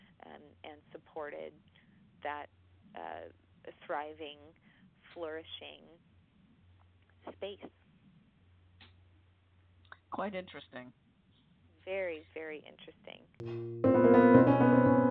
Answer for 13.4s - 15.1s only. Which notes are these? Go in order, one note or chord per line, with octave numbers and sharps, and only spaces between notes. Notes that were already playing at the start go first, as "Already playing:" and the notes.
Already playing: A#2
A#2 C4
B3
A#3
B3
B2 C4
C#4
B3
C4
B2 C#4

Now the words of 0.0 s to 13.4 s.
and, and supported that uh, thriving, flourishing space. Quite interesting. Very, very interesting.